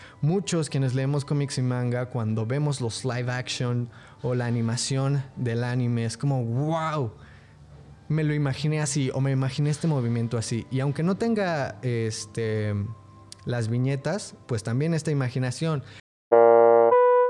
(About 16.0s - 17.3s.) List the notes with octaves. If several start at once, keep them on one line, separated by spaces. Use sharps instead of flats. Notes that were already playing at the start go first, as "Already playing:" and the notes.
A#2
B4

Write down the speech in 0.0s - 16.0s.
muchos quienes leemos cómics y manga, cuando vemos los live action o la animación del anime, es como, wow, me lo imaginé así o me imaginé este movimiento así. Y aunque no tenga este las viñetas, pues también esta imaginación,